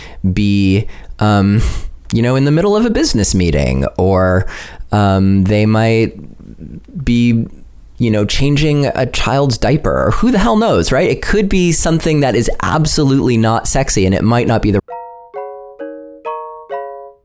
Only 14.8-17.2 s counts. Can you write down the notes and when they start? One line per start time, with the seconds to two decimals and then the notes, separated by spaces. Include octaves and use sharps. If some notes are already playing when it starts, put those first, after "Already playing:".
14.88 B4 F5 A#5
15.34 G#4 C#5 F#5 B5
15.79 D#4 A#4 C#5
16.25 A#4 D#5 A#5 C#6
16.70 G#4 C#5 F5 B5